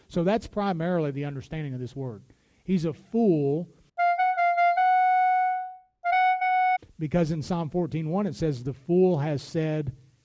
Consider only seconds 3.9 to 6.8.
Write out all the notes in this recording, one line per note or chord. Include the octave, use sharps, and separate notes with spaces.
F5
F#5
F5
F5
F#5
F5
F#5
F#5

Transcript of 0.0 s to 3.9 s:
So that's primarily the understanding of this word. He's a fool